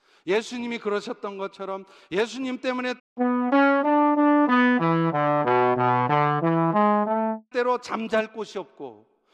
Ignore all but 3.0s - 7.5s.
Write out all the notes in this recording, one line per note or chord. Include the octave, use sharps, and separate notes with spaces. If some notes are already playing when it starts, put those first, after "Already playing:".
B3
C#4
D4
D4
B3
E3
D3
B2
B2
D3
E3
G#3
A3